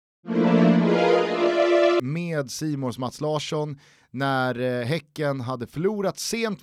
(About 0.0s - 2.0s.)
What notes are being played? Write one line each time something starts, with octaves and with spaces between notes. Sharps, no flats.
F3 A3 A#3 D4 E4
F4 G#4 A#4 B4 D#5 F5
F4 D5 E5